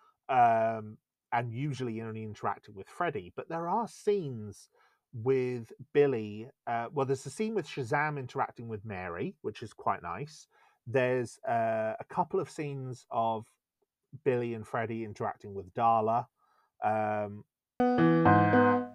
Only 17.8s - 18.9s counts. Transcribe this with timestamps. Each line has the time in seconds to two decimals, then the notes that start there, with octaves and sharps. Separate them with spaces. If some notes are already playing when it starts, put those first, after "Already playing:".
Already playing: B3
17.98 E3
18.25 G#2
18.53 B3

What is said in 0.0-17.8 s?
um, and usually only interacting with Freddy. But there are scenes with Billy. Uh, well, there's a scene with Shazam interacting with Mary, which is quite nice. There's uh, a couple of scenes of Billy and Freddy interacting with Darla. Um,